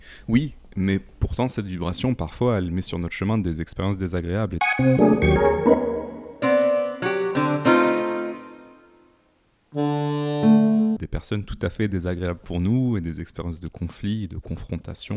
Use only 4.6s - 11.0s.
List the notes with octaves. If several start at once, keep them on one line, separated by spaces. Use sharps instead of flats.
F#5 G#5 C#6 D#6
C3 C4
F#3 A3 A#3 D4 G#4
D#2 F#3 G4 C#6
G#4 A#4 C#5
A#3 B3 C#4 D#4 A#4 B4
B3 C4 D5
F#3 F#4 G4
D3 C4
A3 C4 D#4 F4 B4
D3
A3